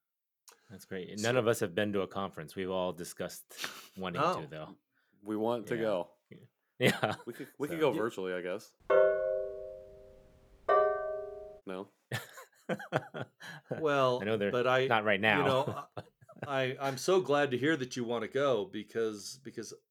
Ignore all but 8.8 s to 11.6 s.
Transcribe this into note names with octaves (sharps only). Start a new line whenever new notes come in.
G4 B4 C5 D#5 C#6
G4 G#4 C#5 D#5 E5 F#5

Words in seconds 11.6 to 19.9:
No. well, I know they're but I not right now. You know, I I'm so glad to hear that you want to go because because